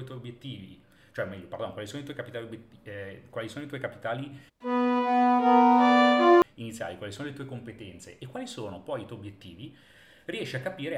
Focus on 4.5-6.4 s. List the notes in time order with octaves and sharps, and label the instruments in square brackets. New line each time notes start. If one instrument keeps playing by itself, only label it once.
[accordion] B3 [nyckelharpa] B4
[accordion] B3
[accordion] B3 [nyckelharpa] A#4
[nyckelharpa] D5
[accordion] F4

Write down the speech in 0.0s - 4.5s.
i tuoi obiettivi, cioè meglio, pardon, quali sono i tuoi capitali, eh, quali sono i tuoi capitali